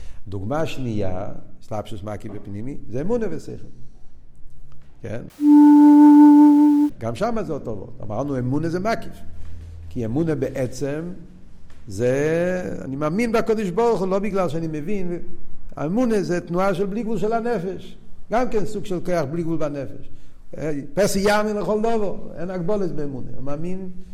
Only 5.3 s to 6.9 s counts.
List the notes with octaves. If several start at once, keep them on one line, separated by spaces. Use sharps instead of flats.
D4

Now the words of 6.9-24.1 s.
גם שם זה אותו וורט. אמרנו אמונה זה מקיף. כי אמונה בעצם זה, אני מאמין בקודש ברוך הוא לא בגלל שאני מבין, האמונה זה תנועה של בלי גבול של הנפש, גם כן סוג של כוח בלי גבול בנפש. פסי ימין לכל דובו, אין הגבולת באמונה, הוא מאמין,